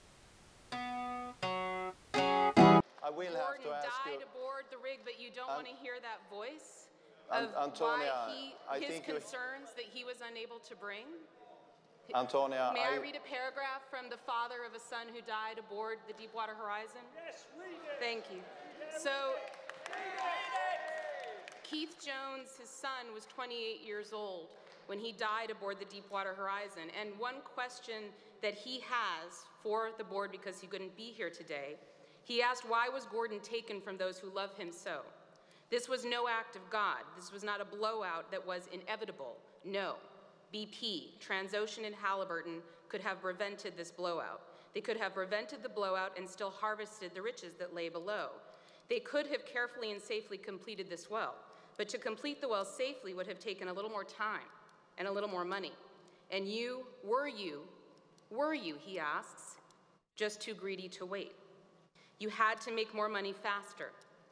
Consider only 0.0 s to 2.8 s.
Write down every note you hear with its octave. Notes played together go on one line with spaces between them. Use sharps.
B3
F#3
F#3 C#4 G#4
E3 G3 C#4 E4 F#4 G#4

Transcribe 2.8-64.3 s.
I will Gordon have to ask died you. aboard the rig, but you don't An- want to hear that voice of Antonia, why he, I his think you- concerns that he was unable to bring. Antonia, May I, I- read a paragraph from the father of a son who died aboard the Deepwater Horizon? Yes, read it. Thank you. So, Keith Jones, his son, was 28 years old when he died aboard the Deepwater Horizon. And one question that he has for the board, because he couldn't be here today, he asked, Why was Gordon taken from those who love him so? This was no act of God. This was not a blowout that was inevitable. No. BP, Transocean, and Halliburton could have prevented this blowout. They could have prevented the blowout and still harvested the riches that lay below. They could have carefully and safely completed this well, but to complete the well safely would have taken a little more time and a little more money. And you, were you, were you, he asks, just too greedy to wait? You had to make more money faster,